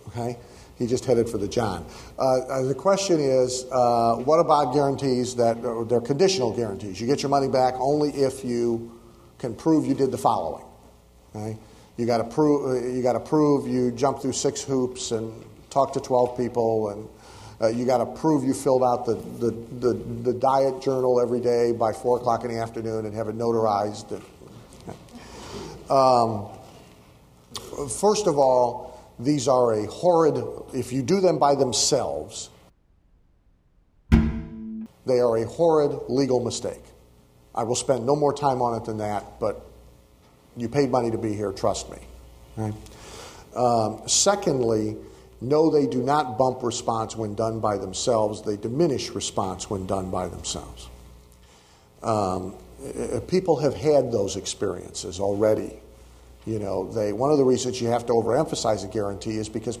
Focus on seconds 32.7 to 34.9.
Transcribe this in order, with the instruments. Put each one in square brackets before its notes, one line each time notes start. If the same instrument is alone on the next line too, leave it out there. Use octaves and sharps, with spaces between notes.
[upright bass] A3 E4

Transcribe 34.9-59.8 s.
they are a horrid legal mistake. I will spend no more time on it than that, but you paid money to be here, trust me. Right? Um, secondly, No, they do not bump response when done by themselves. They diminish response when done by themselves. Um, uh, people have had those experiences already. You know, they, one of the reasons you have to overemphasize a guarantee is because